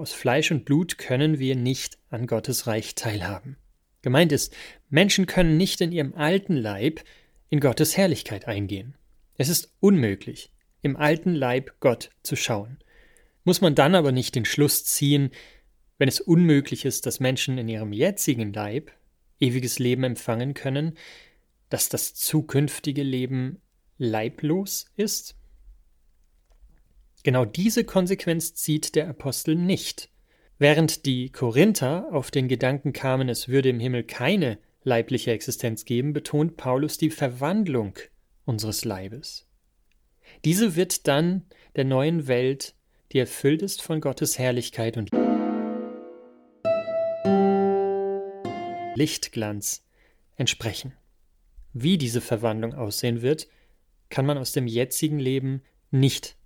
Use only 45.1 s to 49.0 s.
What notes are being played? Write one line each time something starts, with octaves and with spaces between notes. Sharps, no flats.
A3 B3 D#4 F4
E5
G3
F4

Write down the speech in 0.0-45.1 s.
aus Fleisch und Blut können wir nicht an Gottes Reich teilhaben. Gemeint ist, Menschen können nicht in ihrem alten Leib in Gottes Herrlichkeit eingehen. Es ist unmöglich, im alten Leib Gott zu schauen. Muss man dann aber nicht den Schluss ziehen, wenn es unmöglich ist, dass Menschen in ihrem jetzigen Leib ewiges Leben empfangen können, dass das zukünftige Leben leiblos ist? Genau diese Konsequenz zieht der Apostel nicht. Während die Korinther auf den Gedanken kamen, es würde im Himmel keine leibliche Existenz geben, betont Paulus die Verwandlung unseres Leibes. Diese wird dann der neuen Welt, die erfüllt ist von Gottes Herrlichkeit und